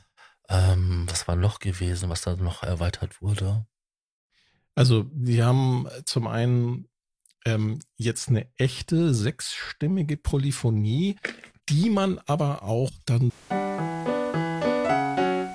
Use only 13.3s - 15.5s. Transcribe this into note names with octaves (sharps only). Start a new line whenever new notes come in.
G3 D4 F#5
E3
B3 D4
E3
B3 D4
E5
C#3 F#5
F#3 C#4 F#5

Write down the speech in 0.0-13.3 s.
ähm, was war noch gewesen, was da noch erweitert wurde? Also, die haben zum einen ähm, jetzt eine echte sechsstimmige Polyphonie, die man aber auch dann